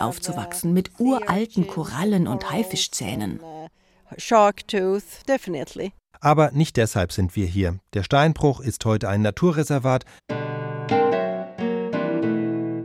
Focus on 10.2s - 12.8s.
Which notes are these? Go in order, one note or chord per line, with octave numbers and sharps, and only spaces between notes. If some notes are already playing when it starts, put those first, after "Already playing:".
B2 D3 G3
G#3 C4 D4 A#4 F5 G5
F#3 F#4 C5 C#5 E5
F#3 A#3
E3 F3 G3 A#3 C4 D4
B2 E3 A3 B3